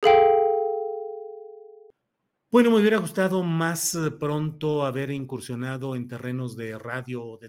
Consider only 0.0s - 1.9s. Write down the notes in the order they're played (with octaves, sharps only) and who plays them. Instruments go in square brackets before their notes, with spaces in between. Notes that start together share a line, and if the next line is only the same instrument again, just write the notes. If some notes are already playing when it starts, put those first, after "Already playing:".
[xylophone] G#4 A4 F5 G5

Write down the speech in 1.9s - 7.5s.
Bueno, me hubiera gustado más eh, pronto haber incursionado en terrenos de radio o de